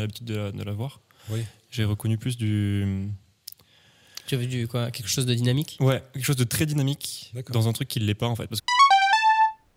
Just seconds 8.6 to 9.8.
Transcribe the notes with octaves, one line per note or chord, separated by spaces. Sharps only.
B5
C#6
G5
G5
A5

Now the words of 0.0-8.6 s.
l'habitude de la voir. Oui. J'ai reconnu plus du Tu as vu du, quoi, quelque chose de dynamique? Ouais quelque chose de très dynamique dans un truc qui l'est pas en fait parce